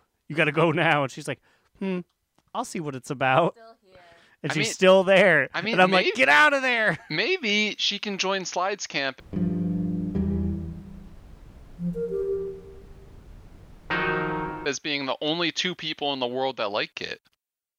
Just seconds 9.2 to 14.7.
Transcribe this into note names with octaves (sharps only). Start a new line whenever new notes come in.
G2 F3
E2 E3 G3
F3
A#4
G4
D#3 F3 F#3 D#4 A#4 C5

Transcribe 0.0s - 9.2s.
you gotta go now." And she's like, "Hmm, I'll see what it's about." And I she's mean- still there. I mean, and I'm like, "Get out of there!" Maybe she can join Slides Camp